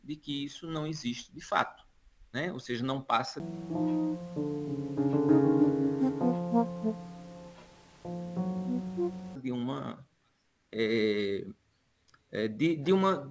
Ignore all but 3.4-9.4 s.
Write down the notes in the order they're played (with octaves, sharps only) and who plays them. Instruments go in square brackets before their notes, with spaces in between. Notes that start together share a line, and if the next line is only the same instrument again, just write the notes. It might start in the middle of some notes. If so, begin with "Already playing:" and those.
Already playing: [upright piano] E3 F#3
E3
[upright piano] F3 [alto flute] D#4
[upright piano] D3
C#3
[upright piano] C#3 [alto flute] D4
[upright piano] D3
[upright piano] C#3 [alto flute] D#4
[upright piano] D#3
[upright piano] D#3 [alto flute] D4
[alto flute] C#4
C4
[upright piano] F3 [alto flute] B3
[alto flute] A#3
A3
[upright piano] F3
F#3
[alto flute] B3
F4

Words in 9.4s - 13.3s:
de uma. É, é, de, de, uma,